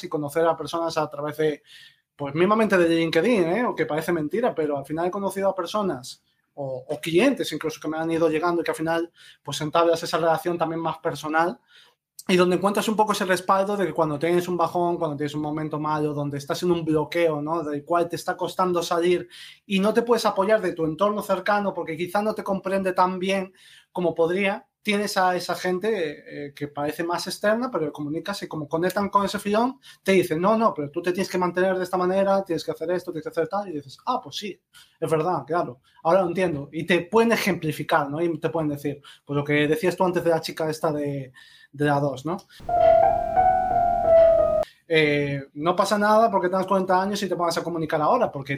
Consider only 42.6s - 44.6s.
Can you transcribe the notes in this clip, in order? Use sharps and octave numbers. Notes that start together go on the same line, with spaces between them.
F5
E5
F5
G5
F#5
F5
E5
D#5
D#5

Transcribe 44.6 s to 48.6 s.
Eh, no pasa nada porque tengas 40 años y te pongas a comunicar ahora, porque